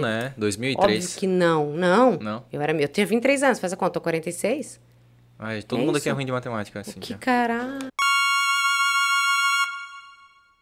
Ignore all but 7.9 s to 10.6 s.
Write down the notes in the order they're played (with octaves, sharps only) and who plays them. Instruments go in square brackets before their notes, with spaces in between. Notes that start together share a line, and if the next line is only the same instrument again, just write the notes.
[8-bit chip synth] C#6 F6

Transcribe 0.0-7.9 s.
né? 2003. Óbvio que não. Não. Não? Eu, era, eu tinha 23 anos, faz a conta, tô 46. Ai, todo É mundo isso. aqui é ruim de matemática, assim. Que já. caraca.